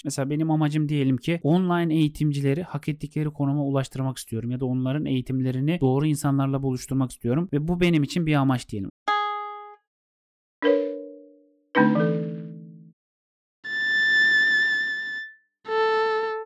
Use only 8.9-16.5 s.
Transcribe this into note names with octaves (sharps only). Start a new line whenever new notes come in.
G#4
D4 A#4 B4 C#5
D3 A3 C4 D4 D#4 B4
E3 A4
A6
A4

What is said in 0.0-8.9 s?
Mesela benim amacım diyelim ki online eğitimcileri hak ettikleri konuma ulaştırmak istiyorum ya da onların eğitimlerini doğru insanlarla buluşturmak istiyorum ve bu benim için bir amaç diyelim.